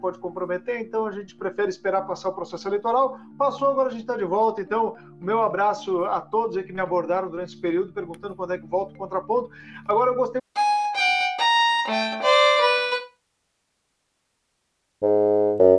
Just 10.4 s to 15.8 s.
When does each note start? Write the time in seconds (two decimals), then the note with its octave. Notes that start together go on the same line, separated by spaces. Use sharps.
10.56 G#5
10.95 F#5 G5
11.38 A#5
11.88 A3 G5
12.22 C5 D5
12.60 B4
15.03 G#2
15.60 F#2